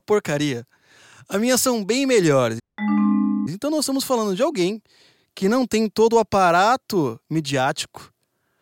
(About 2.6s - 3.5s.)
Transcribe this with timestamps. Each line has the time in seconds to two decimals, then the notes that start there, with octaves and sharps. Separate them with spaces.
2.78 G#3
2.88 D4
2.98 C4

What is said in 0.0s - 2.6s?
porcaria. As minhas são bem melhores.